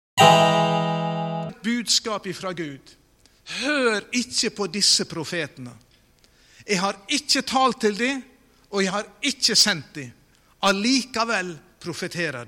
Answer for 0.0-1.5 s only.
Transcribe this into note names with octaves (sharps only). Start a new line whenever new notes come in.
E3 G#3 G5 A#5 B5